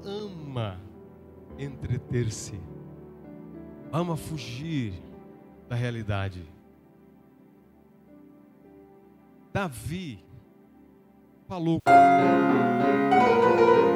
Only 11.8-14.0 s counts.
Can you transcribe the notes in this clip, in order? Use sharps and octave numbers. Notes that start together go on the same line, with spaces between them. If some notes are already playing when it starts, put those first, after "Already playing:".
C#3 F#3 F5
C#3 F3 G#3
B2 G#3
C#3 G#3
A#2 G#3 F#5
B4
A#4
A#2 F3 G#3 B4
A#4
B4
C#3 F3 G#3 A#4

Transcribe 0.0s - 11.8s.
ama entreter-se. Ama fugir da realidade Davi falou